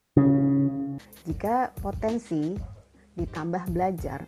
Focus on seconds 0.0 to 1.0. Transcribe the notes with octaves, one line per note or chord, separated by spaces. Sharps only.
C#3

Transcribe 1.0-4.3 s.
jika potensi ditambah belajar,